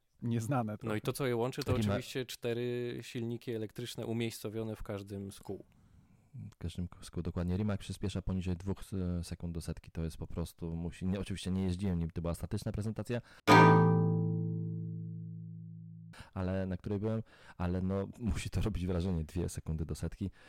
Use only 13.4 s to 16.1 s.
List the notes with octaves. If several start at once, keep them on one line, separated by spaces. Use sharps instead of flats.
A2 E3 B3 D#4 G4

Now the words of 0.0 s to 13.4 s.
nieznane. Trochę. No i to, co je łączy, to oczywiście cztery silniki elektryczne umiejscowione w każdym z kół w każdym kółku dokładnie. Rimac przyspiesza poniżej 2 e, sekund do setki, to jest po prostu, musi, nie, oczywiście nie jeździłem nim, to była statyczna prezentacja,